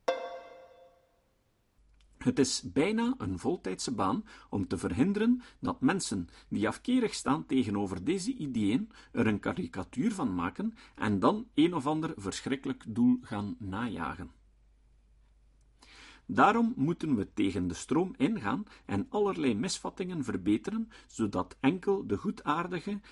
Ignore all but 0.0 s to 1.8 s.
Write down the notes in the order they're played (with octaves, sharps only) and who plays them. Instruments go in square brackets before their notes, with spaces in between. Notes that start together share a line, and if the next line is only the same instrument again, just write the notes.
[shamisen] C5 F5